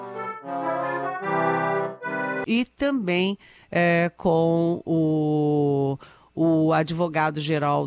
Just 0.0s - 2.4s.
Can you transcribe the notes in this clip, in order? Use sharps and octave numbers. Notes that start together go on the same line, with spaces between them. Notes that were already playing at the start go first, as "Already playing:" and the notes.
Already playing: B2 G3
A4
C#3 F3
E4
F4
F#4
C3 E3 G3 G4
C3 D#3 G3 B4